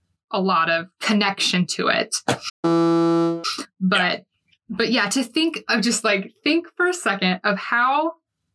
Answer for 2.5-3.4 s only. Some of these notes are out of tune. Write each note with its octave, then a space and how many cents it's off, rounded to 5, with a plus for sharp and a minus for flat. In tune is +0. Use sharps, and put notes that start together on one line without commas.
E3 +25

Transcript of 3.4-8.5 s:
But but yeah, to think of just like think for a second of how